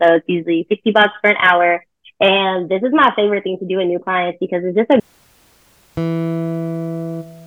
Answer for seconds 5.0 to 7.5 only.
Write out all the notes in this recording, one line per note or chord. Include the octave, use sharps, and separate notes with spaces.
E3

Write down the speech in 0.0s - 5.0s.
So it's usually 50 bucks for an hour. And this is my favorite thing to do with new clients because it's just a